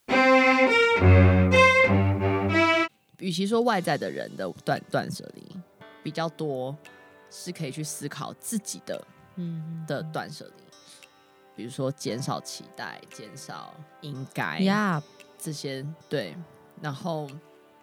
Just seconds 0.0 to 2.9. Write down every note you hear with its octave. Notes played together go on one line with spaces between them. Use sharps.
C4
A#4
F#2
C5
G2
G2
E4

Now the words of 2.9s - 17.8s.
与其说外在的人的断断舍离比较多，是可以去思考自己的，嗯，的断舍离。比如说减少期待，减少应该呀.这些对，然后